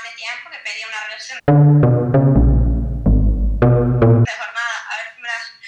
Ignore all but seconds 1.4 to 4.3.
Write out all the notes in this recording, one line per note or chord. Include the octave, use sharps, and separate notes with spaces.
D3
B2
C#3
A#1
G#1
B2
A#2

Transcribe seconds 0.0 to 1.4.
de tiempo, que pedí una relación